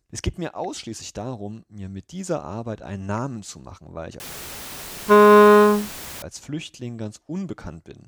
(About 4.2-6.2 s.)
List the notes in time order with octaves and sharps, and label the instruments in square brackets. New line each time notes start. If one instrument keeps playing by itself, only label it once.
[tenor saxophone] G#3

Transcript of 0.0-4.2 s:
Es geht mir ausschließlich darum, mir mit dieser Arbeit einen Namen zu machen, weil ich